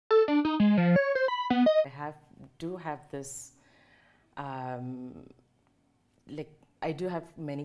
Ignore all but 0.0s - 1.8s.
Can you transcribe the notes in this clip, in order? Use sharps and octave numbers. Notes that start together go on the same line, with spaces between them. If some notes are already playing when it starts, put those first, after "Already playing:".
A4
D4
D#4
G#3
F3
C#5
C5
B5
B3
D#5